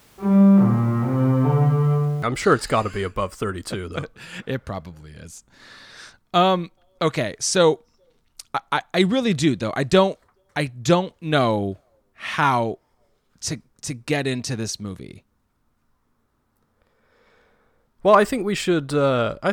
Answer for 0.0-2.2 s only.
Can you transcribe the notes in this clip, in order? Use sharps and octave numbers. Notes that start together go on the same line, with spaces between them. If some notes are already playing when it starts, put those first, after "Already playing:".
G3
A#2
C3
D3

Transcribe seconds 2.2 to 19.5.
I'm sure it's got to be above 32, though. It probably is. Um. Okay. So, I- I I really do though. I don't I don't know how to to get into this movie. Well, I think we should. Uh, I